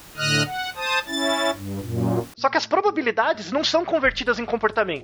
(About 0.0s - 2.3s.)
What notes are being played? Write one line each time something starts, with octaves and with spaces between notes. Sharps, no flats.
A2 D3 D#5 D#6 F6 F#6
F#5
C5 A5 D#6
C#4 E4 A6
G2
F#2 A#2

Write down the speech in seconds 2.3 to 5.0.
Só que as probabilidades não são convertidas em comportamento.